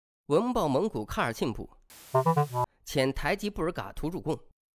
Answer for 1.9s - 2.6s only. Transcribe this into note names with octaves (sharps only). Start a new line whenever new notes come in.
C3
E3
D3
B2